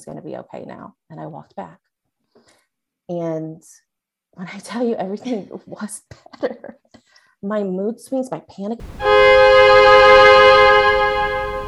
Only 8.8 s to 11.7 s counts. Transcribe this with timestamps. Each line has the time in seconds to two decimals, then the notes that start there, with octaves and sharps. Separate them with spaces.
9.02 G#4 C5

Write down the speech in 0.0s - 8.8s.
going to be okay now. And I walked back. And when I tell you everything was better, my mood swings, my panic